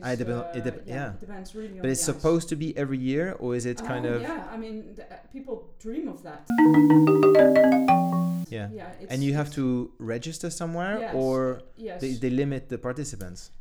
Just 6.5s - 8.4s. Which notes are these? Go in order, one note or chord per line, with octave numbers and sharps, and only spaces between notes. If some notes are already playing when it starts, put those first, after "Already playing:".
Already playing: A#3
D#4
D#3
D4
D#3 D#4
G4
D4
G4
D#5
C4 D5
D#5
C4
F5
F3 G5
F3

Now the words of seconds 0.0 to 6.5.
Ah, it depend- uh, dep- yeah, yeah. it depends really on But it's the ice. supposed to be every year, or is it kind Oh, of? Yeah, I mean, the, uh, people dream of that.